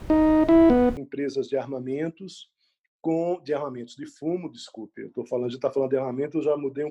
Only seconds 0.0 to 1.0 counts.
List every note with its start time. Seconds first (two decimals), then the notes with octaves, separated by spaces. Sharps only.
0.10 D#4
0.49 E4
0.70 B3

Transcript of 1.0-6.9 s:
empresas de armamentos, com de armamentos de fumo, desculpe, eu estou falando de estar tá falando de armamento, eu já mudei um